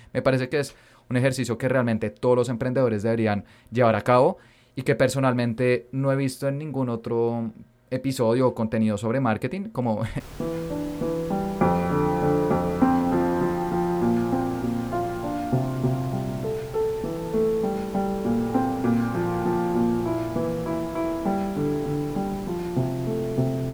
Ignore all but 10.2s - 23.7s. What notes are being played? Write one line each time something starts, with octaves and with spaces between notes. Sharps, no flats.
E3
D4
E3
G3
F2
D3
D3
F2
C4
F3
F3
F3
A#2
C4
A#2
F4
D4
C3
C3
G3
A4
A4
E3
A3
G3
G3
A#2
C4
A#2
F3
F3
A#2
E4
E3
E4
E4
G3
D3
D3
G3
F3
C3
A3
C3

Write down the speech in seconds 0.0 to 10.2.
Me parece que es un ejercicio que realmente todos los emprendedores deberían llevar a cabo y que personalmente no he visto en ningún otro episodio o contenido sobre marketing, como